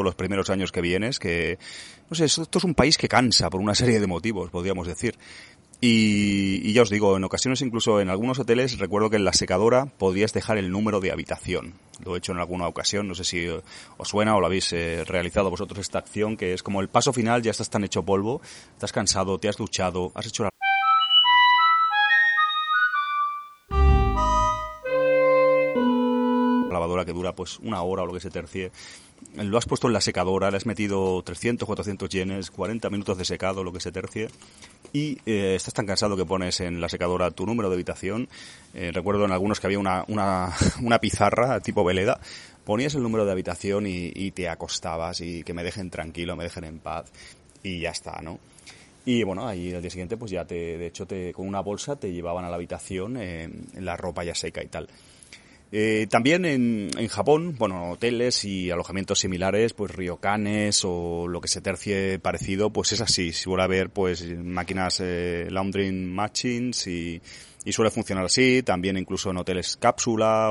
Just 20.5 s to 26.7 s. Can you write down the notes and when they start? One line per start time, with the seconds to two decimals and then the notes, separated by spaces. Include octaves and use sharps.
20.61 G5
20.82 E6
21.00 F#7
21.24 B5
21.58 E6
21.91 G#5
22.09 A#6
22.37 D#6
22.73 F#6
22.94 D6
23.71 C#2 G4
23.88 G#1 C4
24.16 D#5 B5
24.85 D3 C5
25.75 B3 A4 B4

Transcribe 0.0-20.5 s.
los primeros años que vienes, que, no sé, esto es un país que cansa por una serie de motivos, podríamos decir. Y, y, ya os digo, en ocasiones incluso en algunos hoteles recuerdo que en la secadora podías dejar el número de habitación. Lo he hecho en alguna ocasión, no sé si os suena o lo habéis eh, realizado vosotros esta acción, que es como el paso final, ya estás tan hecho polvo, estás cansado, te has duchado, has hecho la